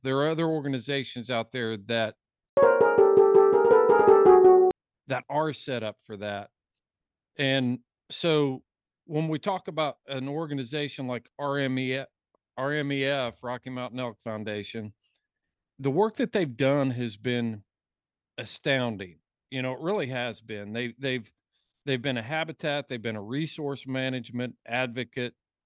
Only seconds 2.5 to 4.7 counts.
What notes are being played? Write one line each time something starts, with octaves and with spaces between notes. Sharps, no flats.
C#5
A#4 C5
G#4 A#4
G4 A4
G4 A4
G4 A4
G#4 A#4
A#4
A4 B4
G#4 A#4
G#4
G4 A4
F#4 G#4
F#4